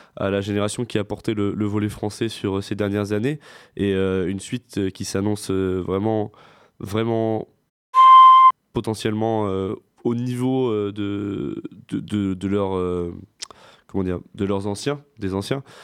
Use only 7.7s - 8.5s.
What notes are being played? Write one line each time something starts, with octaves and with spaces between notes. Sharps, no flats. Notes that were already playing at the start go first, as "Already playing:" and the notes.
C6